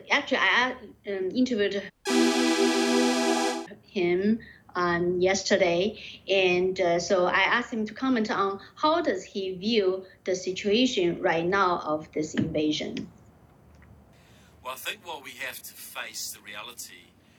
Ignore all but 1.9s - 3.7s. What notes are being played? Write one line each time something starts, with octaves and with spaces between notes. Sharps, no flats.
B3 E4 G4 G#5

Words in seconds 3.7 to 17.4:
him um, yesterday, and uh, so I asked him to comment on how does he view the situation right now of this invasion. Well, I think what we have to face the reality